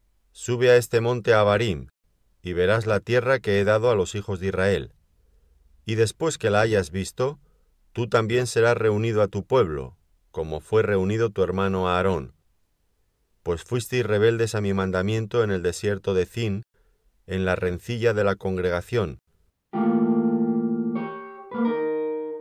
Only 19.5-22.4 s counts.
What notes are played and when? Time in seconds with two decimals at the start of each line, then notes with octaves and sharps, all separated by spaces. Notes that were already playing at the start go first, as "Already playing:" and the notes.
19.73 E3 A3 A#3 F4 G4
20.95 G4 C#5
21.51 A#3 B4
21.65 D#4 A#4